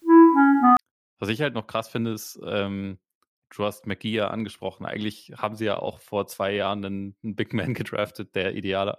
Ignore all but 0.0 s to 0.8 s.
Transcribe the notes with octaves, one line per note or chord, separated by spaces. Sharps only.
E4
C#4
B3